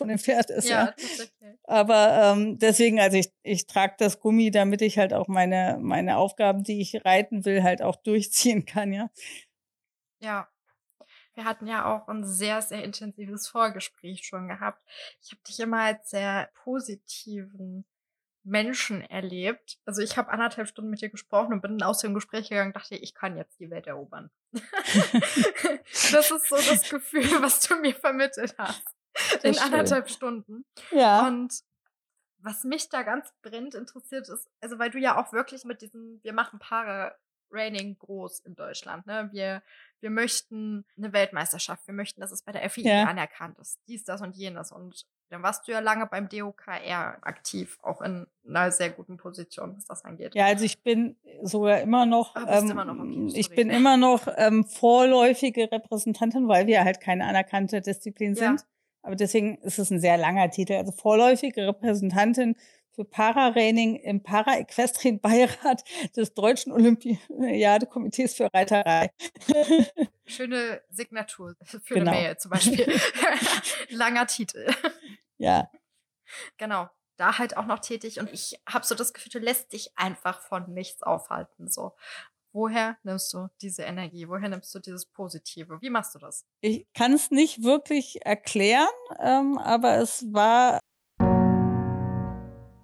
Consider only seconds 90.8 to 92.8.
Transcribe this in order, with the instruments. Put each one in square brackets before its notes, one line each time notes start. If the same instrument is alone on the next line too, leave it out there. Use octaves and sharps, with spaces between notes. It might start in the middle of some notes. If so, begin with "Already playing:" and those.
[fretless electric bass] B1 F#2 [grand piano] A#2 F#3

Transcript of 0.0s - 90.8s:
von dem Pferd ist. Ja, ja. Okay. Aber ähm, deswegen, also ich, ich trage das Gummi, damit ich halt auch meine, meine Aufgaben, die ich reiten will, halt auch durchziehen kann, ja. Ja, wir hatten ja auch ein sehr, sehr intensives Vorgespräch schon gehabt. Ich habe dich immer als sehr positiven Menschen erlebt. Also ich habe anderthalb Stunden mit dir gesprochen und bin aus dem Gespräch gegangen und dachte, ich kann jetzt die Welt erobern. das ist so das Gefühl, was du mir vermittelt hast. in anderthalb Stunden. Ja. Und was mich da ganz brennend interessiert ist, also weil du ja auch wirklich mit diesem, wir machen Paare Raining groß in Deutschland. Ne? Wir, wir möchten eine Weltmeisterschaft, wir möchten, dass es bei der FIA ja. anerkannt ist. Dies, das und jenes. Und dann warst du ja lange beim DOKR aktiv, auch in einer sehr guten Position, was das angeht. Ja, also ich bin sogar immer noch, ah, ähm, immer noch okay, ich bin immer noch ähm, vorläufige Repräsentantin, weil wir halt keine anerkannte Disziplin sind. Ja. Aber deswegen ist es ein sehr langer Titel. Also vorläufige Repräsentantin für Para-Raining im Para-Equestrien-Beirat des Deutschen Olympiadekomitees für Reiterei. Schöne Signatur für genau. eine Mail zum Beispiel. Langer Titel. Ja. Genau. Da halt auch noch tätig und ich habe so das Gefühl, du lässt dich einfach von nichts aufhalten. So, woher nimmst du diese Energie? Woher nimmst du dieses Positive? Wie machst du das? Ich kann es nicht wirklich erklären, ähm, aber es war